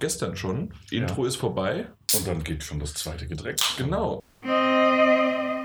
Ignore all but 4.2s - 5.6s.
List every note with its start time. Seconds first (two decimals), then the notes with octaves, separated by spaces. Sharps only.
4.44 C4 D#5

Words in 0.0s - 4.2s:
gestern schon, Intro ist vorbei. Und dann geht schon das zweite Getränk. Genau,